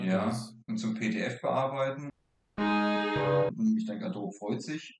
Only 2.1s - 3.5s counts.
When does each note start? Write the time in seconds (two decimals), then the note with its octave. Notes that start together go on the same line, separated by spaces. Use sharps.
2.58 G#3 D#4 G#4
3.16 G2 C#3